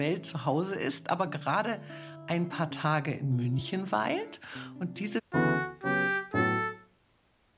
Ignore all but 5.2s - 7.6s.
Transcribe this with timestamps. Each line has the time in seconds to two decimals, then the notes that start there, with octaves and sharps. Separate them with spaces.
5.33 D2 C#3 E3 B3 F#4
5.83 C#3 F#3 B3 G4
6.34 A2 F#3 B3 F#4 A4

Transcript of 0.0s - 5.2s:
Welt zu Hause ist, aber gerade ein paar Tage in München weilt. Und diese